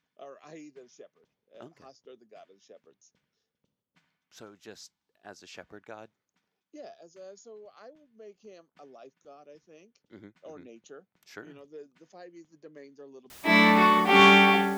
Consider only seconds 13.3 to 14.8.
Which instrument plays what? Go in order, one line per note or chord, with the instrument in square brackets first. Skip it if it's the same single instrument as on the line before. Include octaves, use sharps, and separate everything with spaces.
[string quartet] F#3 A3 D4 A4 [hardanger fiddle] E4
[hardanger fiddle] F#4
[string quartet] G3 C#4 F#4 A4 [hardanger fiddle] G4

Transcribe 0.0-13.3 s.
Or Haïta the Shepherd. Uh, Okay. The God of the Shepherds. So just as a shepherd god. Yeah, as a, so I would make him a life god, I think, Mm-hmm. or nature. Sure. You know, the the five E's, the domains are a little